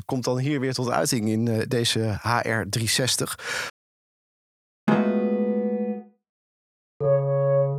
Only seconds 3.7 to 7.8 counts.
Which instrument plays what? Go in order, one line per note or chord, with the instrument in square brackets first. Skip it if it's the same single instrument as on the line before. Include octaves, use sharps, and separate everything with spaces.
[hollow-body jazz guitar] G#3 A3 B3 F4 F#4
[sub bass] C#3 [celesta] A4 [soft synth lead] C#5
[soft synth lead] C#5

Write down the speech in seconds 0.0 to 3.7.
komt dan hier weer tot uiting in uh, deze HR 360.